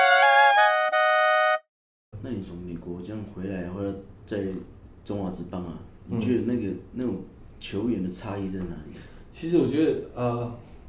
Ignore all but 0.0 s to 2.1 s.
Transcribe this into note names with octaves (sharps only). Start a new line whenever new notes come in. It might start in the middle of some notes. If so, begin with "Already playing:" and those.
Already playing: C#5 F5 F#5
G#5
D#5 F#5
D#5 F#5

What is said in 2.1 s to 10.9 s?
那你从美国这样回来，或者在中华职棒啊，你觉得那个、嗯、那种球员的差异在哪里？其实我觉得呃。